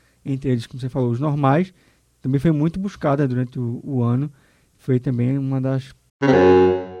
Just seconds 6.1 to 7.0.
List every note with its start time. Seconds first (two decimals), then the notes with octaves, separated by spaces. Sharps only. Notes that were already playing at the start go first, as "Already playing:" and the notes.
6.22 C#3
6.27 C3
6.33 F#2